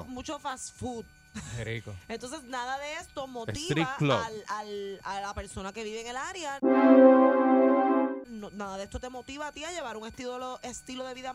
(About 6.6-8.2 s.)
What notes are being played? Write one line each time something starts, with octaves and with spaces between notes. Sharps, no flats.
C4 C#4 E4 G4 C5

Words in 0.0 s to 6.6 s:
mucho, mucho fast food. Rico. Entonces, nada de esto motiva al, al- a la persona que vive en el área,